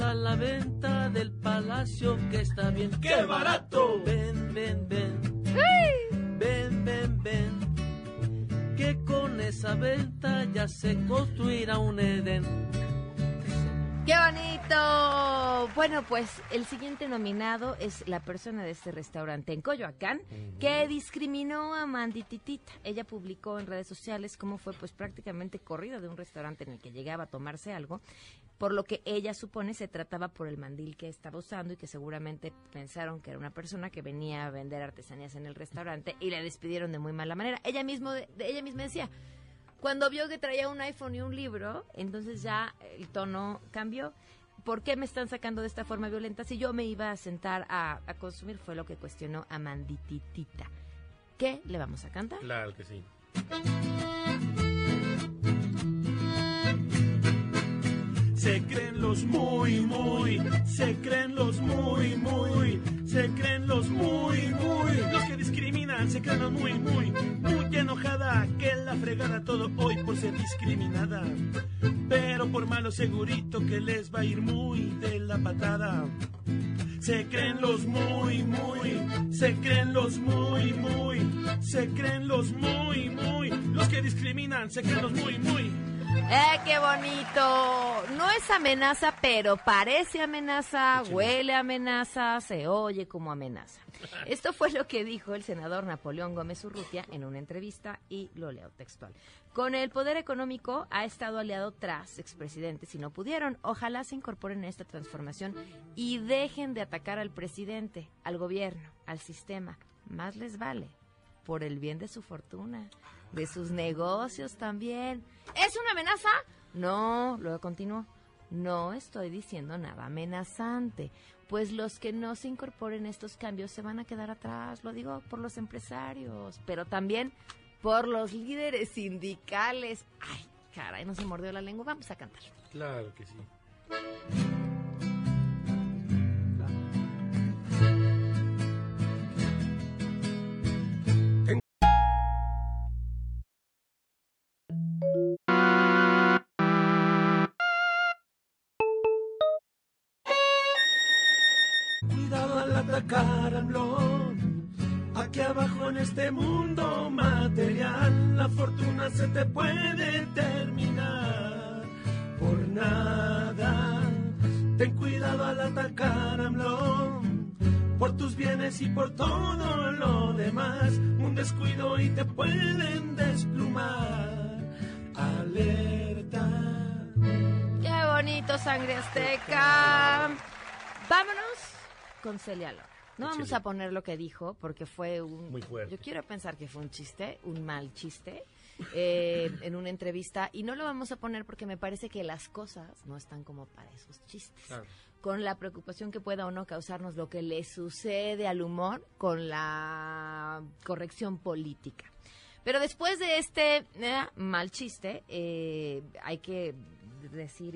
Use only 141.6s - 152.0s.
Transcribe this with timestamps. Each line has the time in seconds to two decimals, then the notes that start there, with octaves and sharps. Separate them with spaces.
141.82 A#1 F5 G#5 A#5
144.70 E3
145.02 C#5
145.14 F4
145.48 F#3 B3 F4
146.59 E3 G3
147.60 F5
148.80 A4
149.04 A4
149.41 D#5
150.27 C#5
150.77 A#6